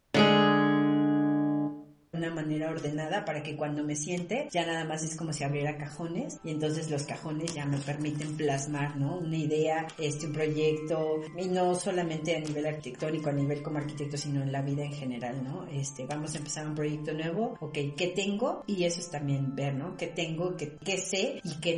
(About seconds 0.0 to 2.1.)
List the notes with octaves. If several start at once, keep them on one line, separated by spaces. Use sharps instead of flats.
D3 G#3 G#4